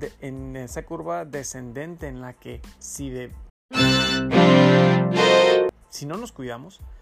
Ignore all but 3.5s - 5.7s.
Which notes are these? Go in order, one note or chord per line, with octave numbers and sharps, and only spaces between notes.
C2 C3 C4 E6 F#6 A6
C3 F3 G3 C4 D4 F4
F4 F#4 A4 A#4 C5 D#5